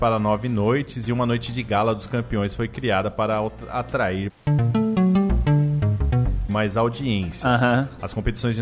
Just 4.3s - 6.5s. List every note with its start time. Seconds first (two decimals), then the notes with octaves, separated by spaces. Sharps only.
4.47 D3
4.59 A#2
4.75 A3
4.97 F#3
5.15 G3
5.30 A#1
5.47 D3
5.82 G#2
6.00 C#2
6.12 B2
6.25 F#1